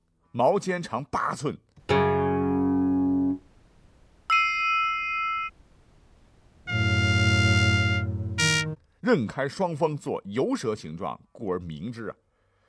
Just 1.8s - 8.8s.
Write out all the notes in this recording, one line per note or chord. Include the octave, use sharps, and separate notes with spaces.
F#2 C#3
E6 C7 D#7
F#2 A2 F5
D#3 A#4